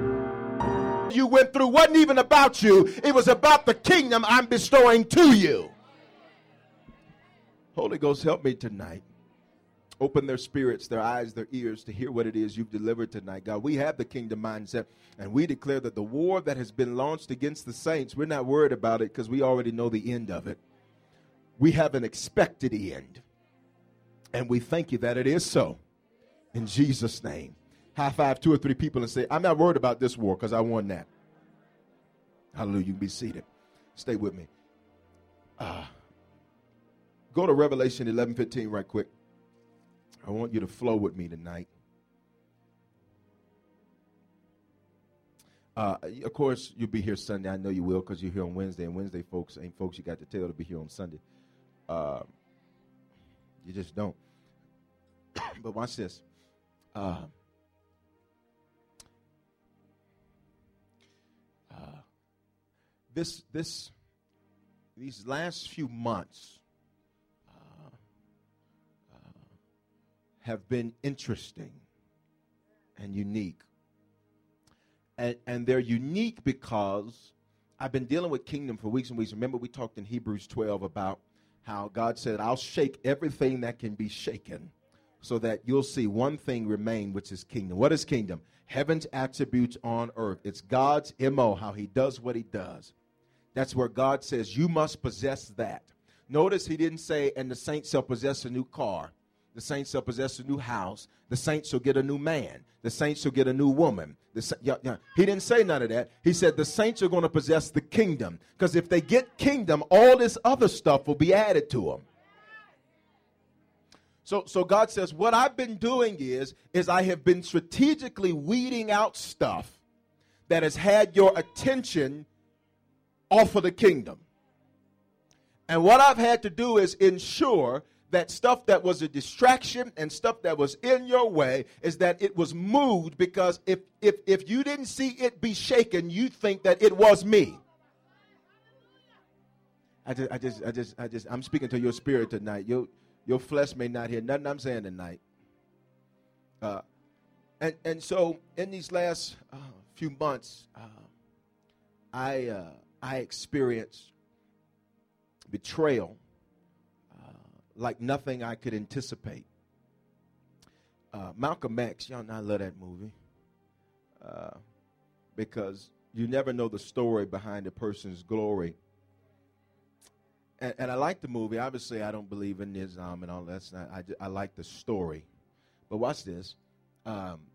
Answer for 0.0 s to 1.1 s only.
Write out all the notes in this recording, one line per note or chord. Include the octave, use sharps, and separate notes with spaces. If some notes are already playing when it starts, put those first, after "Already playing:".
Already playing: C2 A#2 G3
C2 A#2 G3 A#5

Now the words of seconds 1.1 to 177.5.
you went through wasn't even about you, it was about the kingdom I'm bestowing to you. Holy Ghost, help me tonight. Open their spirits, their eyes, their ears to hear what it is you've delivered tonight, God. We have the kingdom mindset, and we declare that the war that has been launched against the saints, we're not worried about it because we already know the end of it. We have an expected end, and we thank you that it is so. In Jesus' name. High five two or three people and say, I'm not worried about this war because I won that. Hallelujah. You can be seated. Stay with me. Uh, go to Revelation 11 15 right quick. I want you to flow with me tonight. Uh, of course, you'll be here Sunday. I know you will because you're here on Wednesday. And Wednesday, folks, ain't folks you got to tell to be here on Sunday. Uh, you just don't. but watch this. Uh, uh, this this these last few months uh, uh, have been interesting and unique. And, and they're unique because I've been dealing with kingdom for weeks and weeks. Remember, we talked in Hebrews 12 about how God said, I'll shake everything that can be shaken so that you'll see one thing remain, which is kingdom. What is kingdom? Heaven's attributes on earth. It's God's MO, how he does what he does. That's where God says, You must possess that. Notice he didn't say, And the saints shall possess a new car. The saints shall possess a new house. The saints shall get a new man. The saints shall get a new woman. The, yeah, yeah. He didn't say none of that. He said the saints are going to possess the kingdom. Because if they get kingdom, all this other stuff will be added to them. So, so God says, what I've been doing is, is I have been strategically weeding out stuff that has had your attention off of the kingdom. And what I've had to do is ensure that stuff that was a distraction and stuff that was in your way is that it was moved because if if if you didn't see it be shaken, you think that it was me. I just I just I just I just I'm speaking to your spirit tonight. You your flesh may not hear nothing I'm saying tonight. Uh, and and so in these last uh, few months, uh, I uh, I experienced betrayal uh, like nothing I could anticipate. Uh, Malcolm X, y'all know I love that movie because you never know the story behind a person's glory and, and, I like the movie. Obviously, I don't believe in Islam and all that. I, I like the story. But watch this. Um,